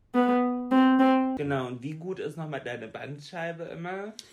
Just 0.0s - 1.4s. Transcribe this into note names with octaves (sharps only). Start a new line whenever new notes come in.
B3
C4
C4